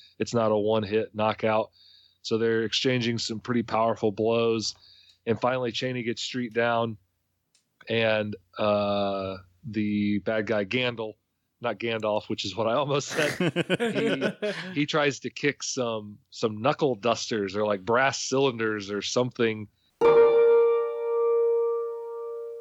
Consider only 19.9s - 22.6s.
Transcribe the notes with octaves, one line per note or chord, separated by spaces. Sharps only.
A#4 D5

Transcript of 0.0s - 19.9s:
It's not a one hit knockout. So they're exchanging some pretty powerful blows. And finally, Chaney gets Street down and uh, the bad guy Gandil, not Gandalf, which is what I almost said. he, he tries to kick some some knuckle dusters or like brass cylinders or something